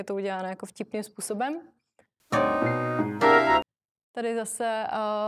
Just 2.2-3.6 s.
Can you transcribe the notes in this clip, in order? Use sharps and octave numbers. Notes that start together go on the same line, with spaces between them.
D2 G2 C4 D#4 C#5 D5
B2 C7
G#2
E2 C3 D4 E4 G4 A#4 E5 F5
D2 A#5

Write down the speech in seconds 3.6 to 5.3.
Tady zase